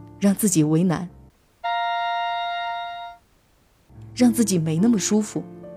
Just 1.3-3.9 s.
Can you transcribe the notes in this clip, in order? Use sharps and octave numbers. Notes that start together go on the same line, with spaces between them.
F5 A#5